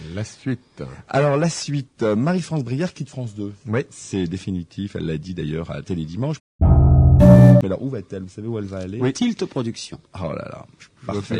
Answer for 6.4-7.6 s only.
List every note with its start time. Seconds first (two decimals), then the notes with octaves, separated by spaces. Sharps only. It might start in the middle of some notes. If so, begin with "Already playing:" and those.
6.61 F1 D2
7.20 B2 F#3 C#4 D4 D5